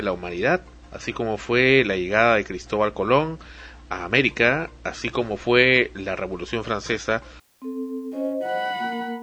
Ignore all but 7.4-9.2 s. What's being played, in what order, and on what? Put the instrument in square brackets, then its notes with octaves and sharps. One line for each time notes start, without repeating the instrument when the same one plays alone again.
[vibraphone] C4 A4
[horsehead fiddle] C#4 [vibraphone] C5 D#5
[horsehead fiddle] F#5 B5
[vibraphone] A#3 A#4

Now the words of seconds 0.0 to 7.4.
la humanidad, así como fue la llegada de Cristóbal Colón a América, así como fue la Revolución Francesa,